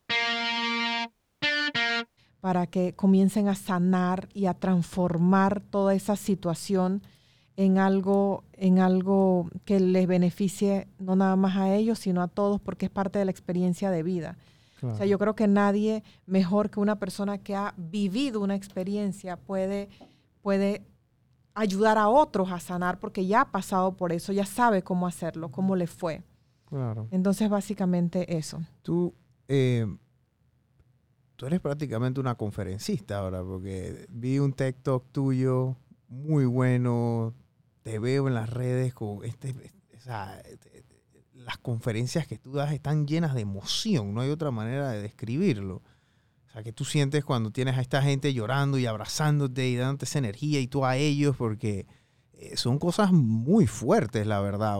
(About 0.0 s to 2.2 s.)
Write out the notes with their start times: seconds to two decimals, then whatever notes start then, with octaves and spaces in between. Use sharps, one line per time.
0.10 A#3
1.43 D4
1.75 A#3